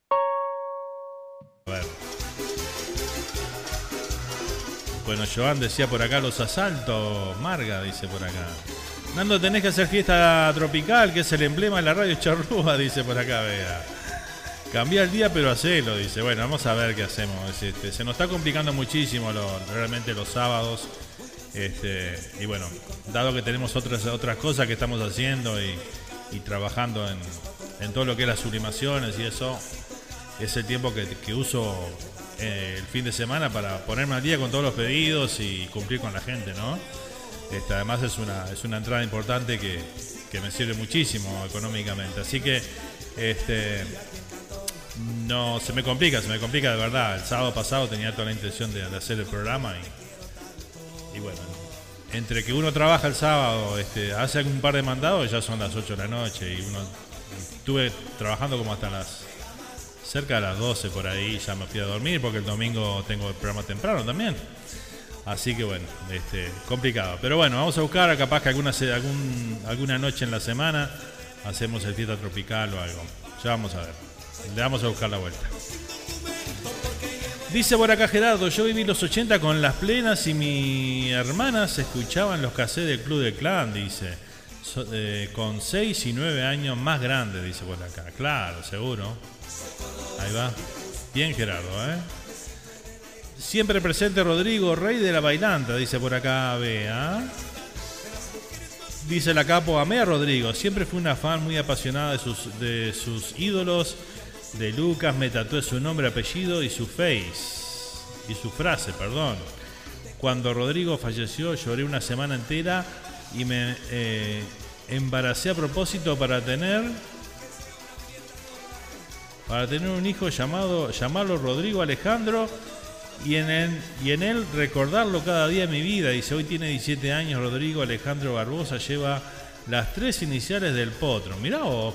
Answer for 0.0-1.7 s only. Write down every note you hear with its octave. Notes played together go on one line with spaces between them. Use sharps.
C#5 A#5 C#6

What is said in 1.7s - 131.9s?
ver. Bueno, Joan decía por acá los asaltos, Marga dice por acá. Nando, tenés que hacer fiesta tropical, que es el emblema de la radio charrúa, dice por acá, vea. Cambia el día, pero hacelo, dice. Bueno, vamos a ver qué hacemos. Es, este, se nos está complicando muchísimo realmente los sábados. Este, y bueno, dado que tenemos otras, otras cosas que estamos haciendo y, trabajando en, todo lo que es las sublimaciones y eso, es el tiempo que, que uso eh, el fin de semana para ponerme al día con todos los pedidos y cumplir con la gente, ¿no? Este, además es una, es una entrada importante que, que me sirve muchísimo económicamente. Así que este, no se me complica, se me complica de verdad. El sábado pasado tenía toda la intención de, hacer el programa y, bueno, entre que uno trabaja el sábado, este, hace un par de mandados, ya son las 8 de la noche y uno estuve trabajando como hasta las cerca de las 12 por ahí, ya me fui a dormir porque el domingo tengo el programa temprano también. Así que bueno, este, complicado. Pero bueno, vamos a buscar capaz que alguna, algún, alguna noche en la semana hacemos el fiesta tropical o algo. Ya vamos a ver. Le vamos a buscar la vuelta. Dice por acá Gerardo, yo viví los 80 con las plenas y mi hermana se escuchaban los cassettes del Club de Clan, dice. Eh, con 6 y 9 años más grande, dice por acá. Claro, seguro. Ahí va. Bien Gerardo, ¿eh? Siempre presente Rodrigo, rey de la bailanta, dice por acá Bea. Dice la capo, amé a Rodrigo, siempre fui una fan muy apasionada de sus, de sus ídolos, de Lucas, me tatué su nombre, apellido y su face, y su frase, perdón. Cuando Rodrigo falleció lloré una semana entera y me eh, embaracé a propósito para tener para tener un hijo llamado llamarlo Rodrigo Alejandro y en, y en él recordarlo cada día de mi vida. Dice, hoy tiene 17 años, Rodrigo Alejandro Barbosa lleva las tres iniciales del potro. Mirá vos,